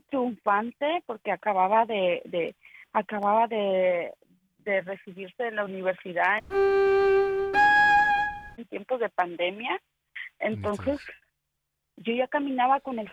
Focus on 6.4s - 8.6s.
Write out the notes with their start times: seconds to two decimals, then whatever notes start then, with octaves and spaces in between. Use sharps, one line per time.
6.53 G4
7.55 G#5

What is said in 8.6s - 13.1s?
en tiempos de pandemia. Entonces, yo ya caminaba con el